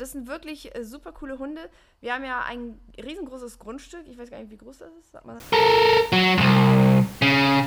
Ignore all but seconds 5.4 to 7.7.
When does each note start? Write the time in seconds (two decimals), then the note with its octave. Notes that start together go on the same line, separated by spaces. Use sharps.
5.53 A4 A#4
6.12 F#3
6.38 C2 F2
7.22 C#3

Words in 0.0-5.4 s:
Das sind wirklich äh, super coole Hunde. Wir haben ja ein riesengroßes Grundstück. Ich weiß gar nicht, wie groß das ist. Sag mal.